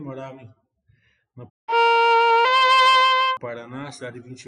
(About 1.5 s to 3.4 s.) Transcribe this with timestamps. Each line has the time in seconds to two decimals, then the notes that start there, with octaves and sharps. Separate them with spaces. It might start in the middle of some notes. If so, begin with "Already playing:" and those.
1.71 A#4
2.44 C5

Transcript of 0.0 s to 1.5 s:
morava no